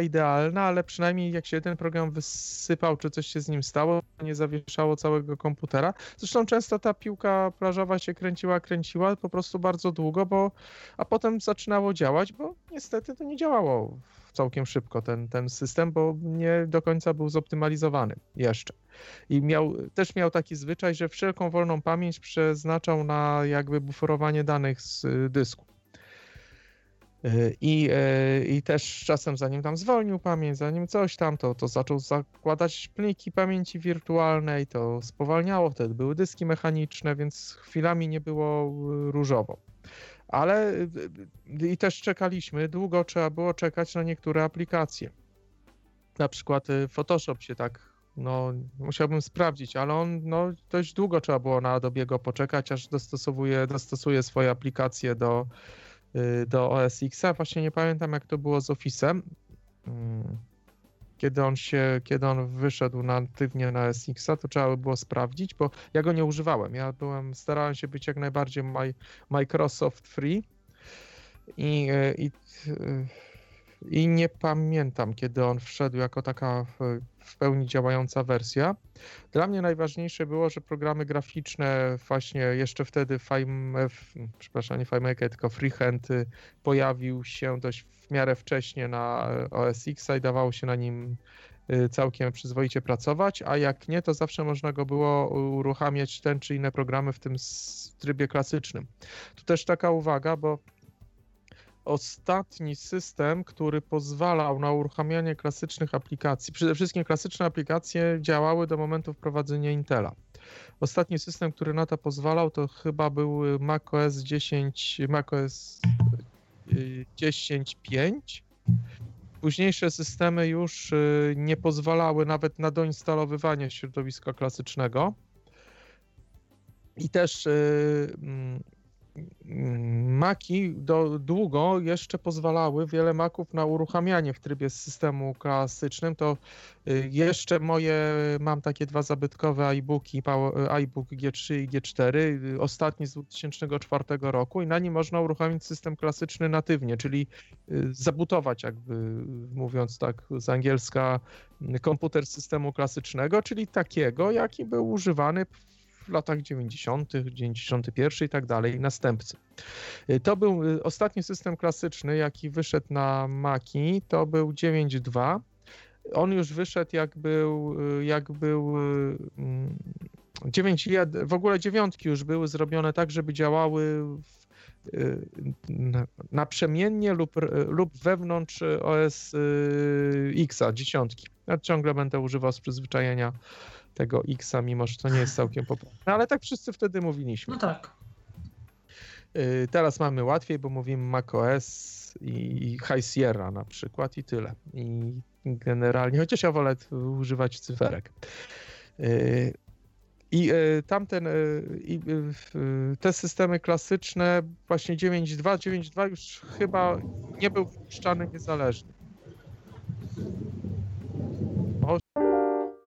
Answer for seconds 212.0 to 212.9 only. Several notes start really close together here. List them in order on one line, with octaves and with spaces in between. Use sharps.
D4 G4 A#4 F#4 F5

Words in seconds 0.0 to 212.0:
idealna, ale przynajmniej jak się ten program wysypał, czy coś się z nim stało, nie zawieszało całego komputera. Zresztą często ta piłka plażowa się kręciła, kręciła po prostu bardzo długo, bo, a potem zaczynało działać, bo niestety to nie działało całkiem szybko ten, ten system, bo nie do końca był zoptymalizowany jeszcze. I miał, też miał taki zwyczaj, że wszelką wolną pamięć przeznaczał na jakby buforowanie danych z dysku. I, e, I też czasem zanim tam zwolnił pamięć, zanim coś tam, to, to zaczął zakładać pliki pamięci wirtualnej, to spowalniało, wtedy były dyski mechaniczne, więc chwilami nie było różowo. Ale i też czekaliśmy, długo trzeba było czekać na niektóre aplikacje. Na przykład Photoshop się tak no musiałbym sprawdzić, ale on no, dość długo trzeba było na Adobe'ego poczekać, aż dostosowuje, dostosuje swoje aplikacje do, do OS Xa. Właśnie nie pamiętam jak to było z Office'em. Mm, kiedy on się, kiedy on wyszedł natywnie na SX, to trzeba by było sprawdzić, bo ja go nie używałem. Ja byłem, starałem się być jak najbardziej my, Microsoft free i, y, i, y, i nie pamiętam, kiedy on wszedł jako taka w pełni działająca wersja. Dla mnie najważniejsze było, że programy graficzne właśnie jeszcze wtedy Fime, przepraszam, nie FileMaker, tylko Freehand y, pojawił się dość w miarę wcześnie na OS X i dawało się na nim y, całkiem przyzwoicie pracować, a jak nie, to zawsze można go było uruchamiać ten czy inne programy w tym trybie klasycznym. Tu też taka uwaga, bo ostatni system, który pozwalał na uruchamianie klasycznych aplikacji. Przede wszystkim klasyczne aplikacje działały do momentu wprowadzenia Intela. Ostatni system, który na to pozwalał, to chyba był macOS 10, macOS 10.5. Późniejsze systemy już y, nie pozwalały nawet na doinstalowywanie środowiska klasycznego. I też y, mm, Maki do, długo jeszcze pozwalały wiele maków na uruchamianie w trybie systemu klasycznym. To y, jeszcze moje, mam takie dwa zabytkowe iBooki, iBook G3 i G4, y, ostatni z 2004 roku i na nim można uruchomić system klasyczny natywnie, czyli y, zabutować jakby mówiąc tak z angielska komputer systemu klasycznego, czyli takiego, jaki był używany w latach 90., 91 i tak dalej, następcy. Y, to był y, ostatni system klasyczny, jaki wyszedł na Maki, to był 9.2. On już wyszedł jak był, y, jak był 9, mm, w ogóle dziewiątki już były zrobione tak, żeby działały w, naprzemiennie lub, lub wewnątrz OS X, dziesiątki. Ja ciągle będę używał z przyzwyczajenia tego Xa, mimo że to nie jest całkiem poprawne. Ale tak wszyscy wtedy mówiliśmy. No tak. Y, teraz mamy łatwiej, bo mówimy macOS i High Sierra na przykład i tyle. I generalnie, chociaż ja wolę używać cyferek. Y, I y, tamten, i te systemy klasyczne, właśnie 9.2, 9.2 już chyba nie był wpuszczany niezależnie. O,